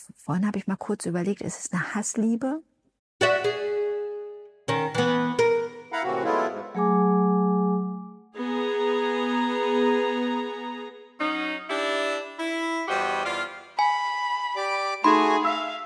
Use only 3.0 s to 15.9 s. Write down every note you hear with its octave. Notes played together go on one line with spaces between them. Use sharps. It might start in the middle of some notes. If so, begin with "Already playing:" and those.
F#4 D5 E5
G#4
D#3 C#4
E3 B3
A#4
E4 F5 F#5 A#5 B5
A2 C3 E3 A#3 C4 F#4
F#3 G#3 A3 B3 E4 F4
G#2
F#3 A3 G#4 G#5 D6
B3 G#4 A#5
F#3 C#4 D#4
D4 E4 G4
E4
E2 G3 F#4 G4 C5 D#5
E2 F4 D5 F5
G#5 B5
G4 D5 D6
A3 D#4 F#4 G#4 G#5 B5 C6
E5 F5 E6